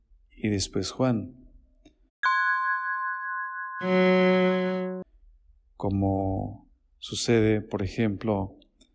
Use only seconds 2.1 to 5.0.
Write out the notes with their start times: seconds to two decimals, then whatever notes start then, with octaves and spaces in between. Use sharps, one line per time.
2.23 C6 F#6 G#6
3.83 F#3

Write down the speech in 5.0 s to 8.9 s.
como sucede, por ejemplo,